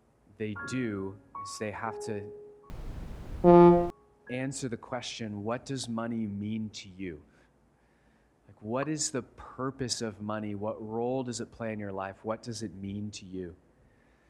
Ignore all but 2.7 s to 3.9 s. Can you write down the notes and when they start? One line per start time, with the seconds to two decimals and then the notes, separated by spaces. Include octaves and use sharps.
3.44 F3